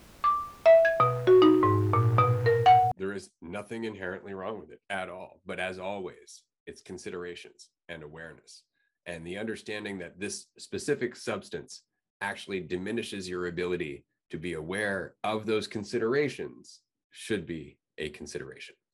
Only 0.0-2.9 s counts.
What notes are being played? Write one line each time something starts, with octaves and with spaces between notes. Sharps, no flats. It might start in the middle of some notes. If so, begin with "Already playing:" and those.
D6
E5
G#6
B2
F#4
D#4
G#2
A#2
B2
A#4
F#5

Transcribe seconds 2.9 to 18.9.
There is nothing inherently wrong with it at all. But as always, it's considerations and awareness and the understanding that this specific substance actually diminishes your ability to be aware of those considerations should be a consideration.